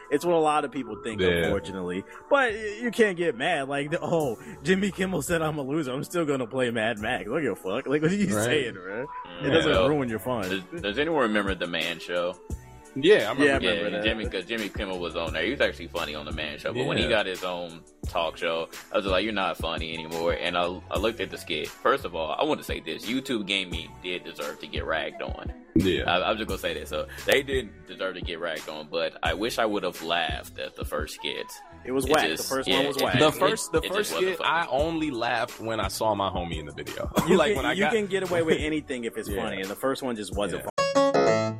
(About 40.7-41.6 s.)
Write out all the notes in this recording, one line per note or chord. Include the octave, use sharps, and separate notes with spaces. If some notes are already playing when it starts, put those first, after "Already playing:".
C#5
C#4
C#2
A2